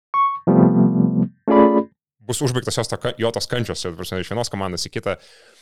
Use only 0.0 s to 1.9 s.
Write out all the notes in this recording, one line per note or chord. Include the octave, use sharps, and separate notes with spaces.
C#6
C3 F3 G3 A3 B3
A3 C#4 F4 G#4 D5 B5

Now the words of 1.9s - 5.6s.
bus užbaigtas jos ta, jo tos kančios, tarsi, iš vienos komandos į kitą,